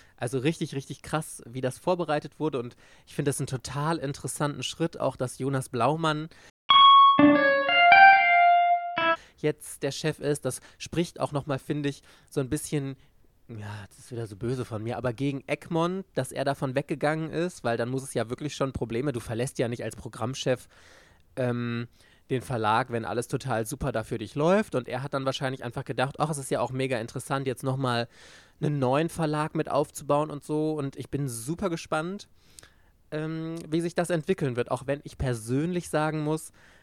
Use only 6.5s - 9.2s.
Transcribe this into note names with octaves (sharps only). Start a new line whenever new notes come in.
C#6
D4
C#5
F5
G5
F5
E4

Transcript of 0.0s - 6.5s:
Also richtig, richtig krass, wie das vorbereitet wurde. Und ich finde das einen total interessanten Schritt, auch dass Jonas Blaumann